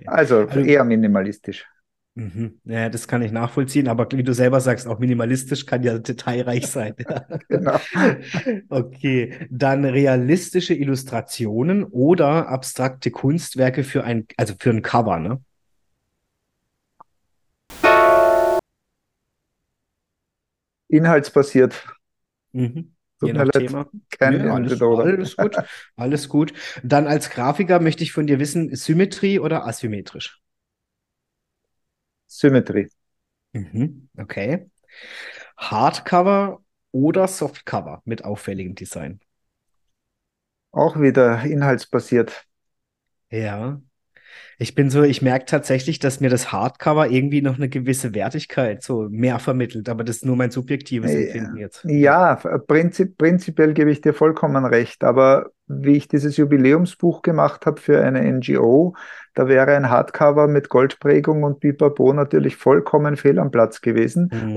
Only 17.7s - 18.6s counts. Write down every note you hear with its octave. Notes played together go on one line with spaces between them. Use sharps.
F4 F#4 A4 C#5 D#5 E5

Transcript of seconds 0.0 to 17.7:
Also, also eher minimalistisch. Mhm. Ja, das kann ich nachvollziehen, aber wie du selber sagst, auch minimalistisch kann ja detailreich sein. genau. Okay, dann realistische Illustrationen oder abstrakte Kunstwerke für ein, also für ein Cover, ne?